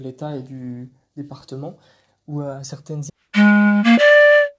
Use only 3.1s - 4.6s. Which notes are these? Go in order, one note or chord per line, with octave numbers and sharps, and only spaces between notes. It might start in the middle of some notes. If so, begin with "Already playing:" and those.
G#3
A#3
D5